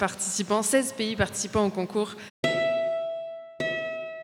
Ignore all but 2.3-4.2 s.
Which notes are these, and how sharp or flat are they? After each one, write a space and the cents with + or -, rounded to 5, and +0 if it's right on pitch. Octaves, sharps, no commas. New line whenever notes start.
E5 +5
E5 -30